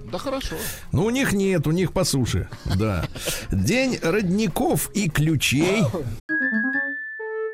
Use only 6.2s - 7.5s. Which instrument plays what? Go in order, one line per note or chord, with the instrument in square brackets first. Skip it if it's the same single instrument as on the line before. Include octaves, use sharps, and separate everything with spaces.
[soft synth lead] D#4 [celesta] G#6
[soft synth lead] C4 [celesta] A6
[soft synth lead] A3
[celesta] G#6
[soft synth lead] C4
[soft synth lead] C#4 [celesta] A6
[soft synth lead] A4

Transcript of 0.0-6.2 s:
Да хорошо. Ну, у них нет, у них по суше. Да. День родников и ключей.